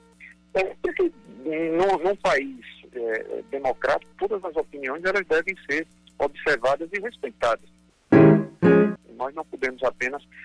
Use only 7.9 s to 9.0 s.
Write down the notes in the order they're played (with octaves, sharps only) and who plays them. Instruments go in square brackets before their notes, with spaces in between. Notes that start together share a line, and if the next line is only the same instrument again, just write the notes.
[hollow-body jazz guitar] D#3 G#3 C#4 E4 G4
F3 G#3 C#4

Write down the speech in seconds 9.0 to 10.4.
Nós não podemos apenas